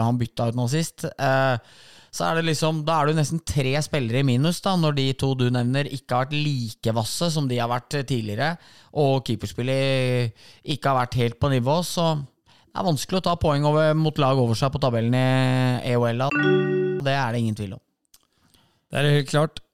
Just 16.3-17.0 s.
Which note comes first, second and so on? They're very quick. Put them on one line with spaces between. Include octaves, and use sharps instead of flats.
D4 D3 G3 F#4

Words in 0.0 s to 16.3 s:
han bytta ut nå sist. Eh, så er det liksom, Da er det nesten tre spillere i minus, da, når de to du nevner ikke har vært like vasse som de har vært tidligere, og keeperspillet ikke har vært helt på nivå. Så Det er vanskelig å ta poeng over, mot lag over seg på tabellen i EOL-a,